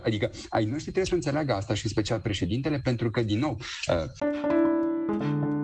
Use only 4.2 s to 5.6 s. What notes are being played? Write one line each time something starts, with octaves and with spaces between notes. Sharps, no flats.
D4
D4
E4
E4
G#3
D3
D3